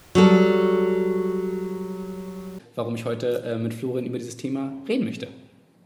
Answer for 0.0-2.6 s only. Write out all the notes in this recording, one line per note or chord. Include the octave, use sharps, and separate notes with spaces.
F#3 G3 A4